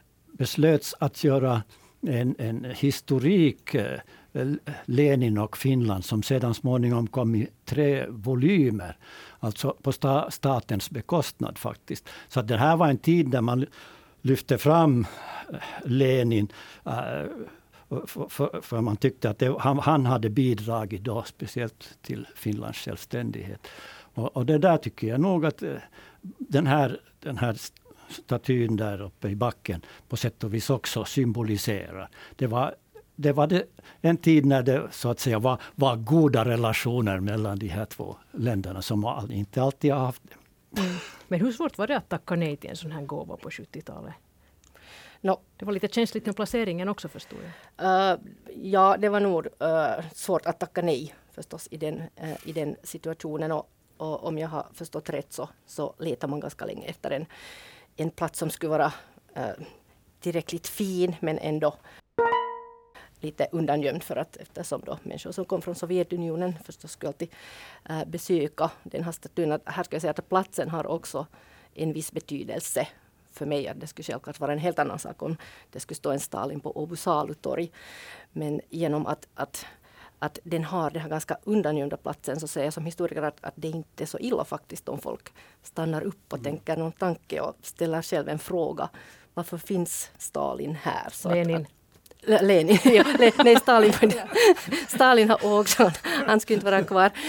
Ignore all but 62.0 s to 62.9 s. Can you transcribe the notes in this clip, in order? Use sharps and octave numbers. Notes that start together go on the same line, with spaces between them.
A#4
A#5
B5